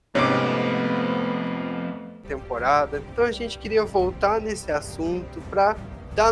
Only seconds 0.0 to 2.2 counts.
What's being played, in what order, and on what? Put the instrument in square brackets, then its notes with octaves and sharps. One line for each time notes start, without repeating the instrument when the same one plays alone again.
[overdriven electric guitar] F2 [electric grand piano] G#2 C3 [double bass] A3 B3 [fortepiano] C#4 D6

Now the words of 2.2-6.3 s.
temporada. Então a gente queria voltar nesse assunto pra dar